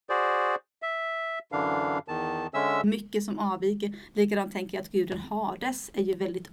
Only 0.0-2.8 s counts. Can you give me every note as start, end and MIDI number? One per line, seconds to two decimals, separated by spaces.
0.09 0.56 66
0.09 0.56 68
0.09 0.56 72
0.09 0.56 74
0.82 1.39 76
1.52 1.99 42
1.52 1.99 50
1.52 1.99 52
1.52 1.99 62
1.52 1.99 77
2.08 2.47 40
2.08 2.47 51
2.08 2.47 81
2.54 2.81 50
2.54 2.81 56
2.54 2.81 61
2.54 2.81 76
2.54 2.81 88